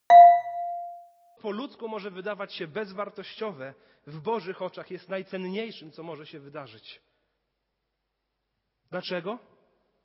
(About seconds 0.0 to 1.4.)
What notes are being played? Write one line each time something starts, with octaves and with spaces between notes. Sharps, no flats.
F5